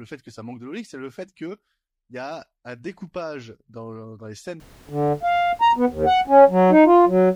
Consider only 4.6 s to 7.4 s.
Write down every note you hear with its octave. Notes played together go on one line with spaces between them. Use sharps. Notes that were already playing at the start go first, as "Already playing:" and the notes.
D3
F5
A#5
B3
D#2
F#5
C#4
F#3
D#4
F4
F#3